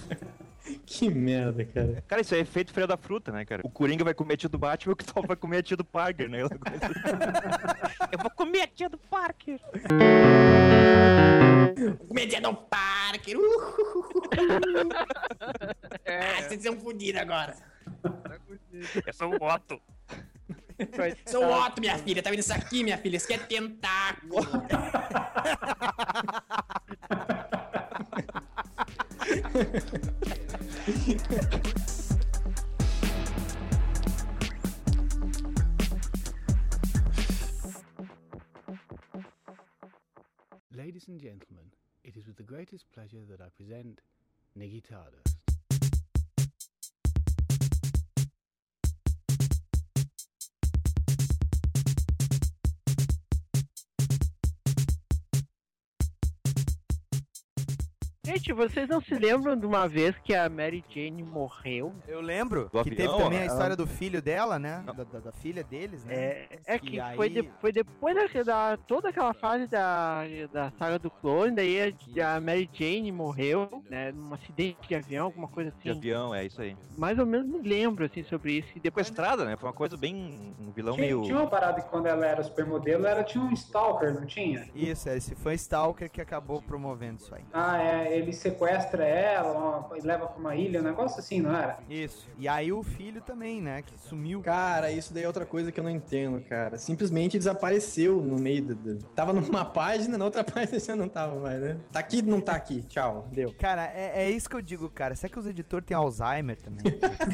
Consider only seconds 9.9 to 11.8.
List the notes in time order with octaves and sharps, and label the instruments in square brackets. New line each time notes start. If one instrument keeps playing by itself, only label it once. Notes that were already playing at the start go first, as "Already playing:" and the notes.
Already playing: [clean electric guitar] D#3
[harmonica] F#3 [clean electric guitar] A3
[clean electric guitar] C3
F#2
A3
F#2
D#3
C3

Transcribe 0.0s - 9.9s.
Que merda, cara. Cara, isso é efeito freio da fruta, né, cara? O Coringa vai comer a tia do Batman e o Octopus vai comer a tia do Parker, né? Eu vou comer a tia do Parker.